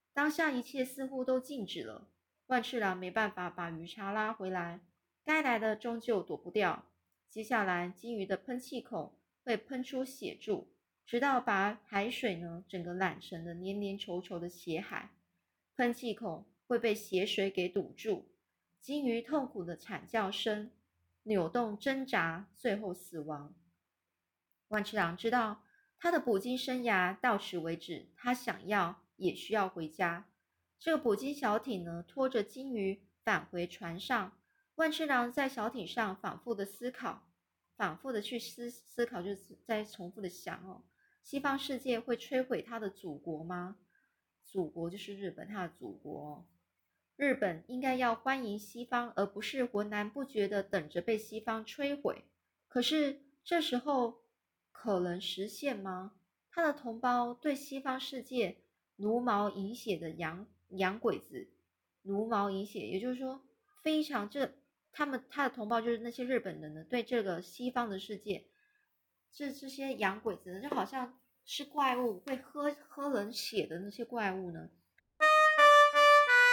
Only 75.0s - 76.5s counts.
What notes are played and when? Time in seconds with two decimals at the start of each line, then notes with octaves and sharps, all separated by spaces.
75.21 D#5
75.58 D5
75.94 D5
76.29 B4